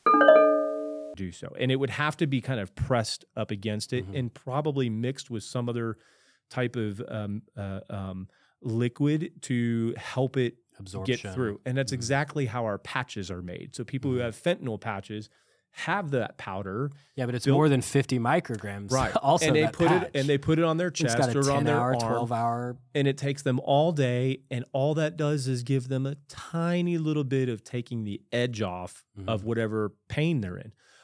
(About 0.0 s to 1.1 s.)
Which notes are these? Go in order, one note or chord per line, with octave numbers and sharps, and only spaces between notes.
A4
D4
C#5
D#5
A4